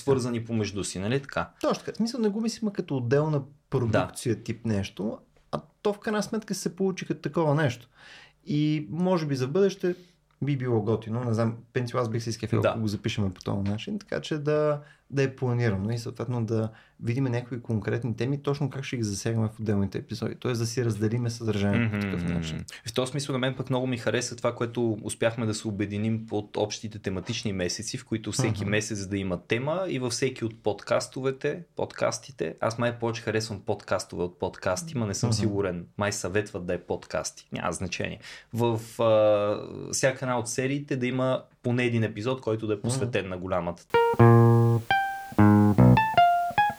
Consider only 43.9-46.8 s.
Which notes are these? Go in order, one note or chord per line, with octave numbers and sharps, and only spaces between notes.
A#4
A#2
G5
G#2
B1
A5
F5
G#5